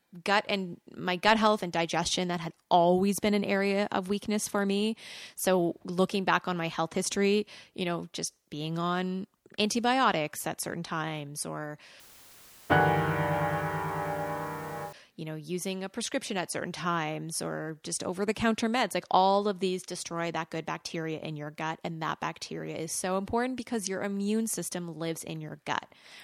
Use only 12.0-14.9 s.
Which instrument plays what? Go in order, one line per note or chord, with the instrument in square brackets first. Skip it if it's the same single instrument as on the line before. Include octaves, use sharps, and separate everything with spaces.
[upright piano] D2 G2 D#3 E3 F#5 F#6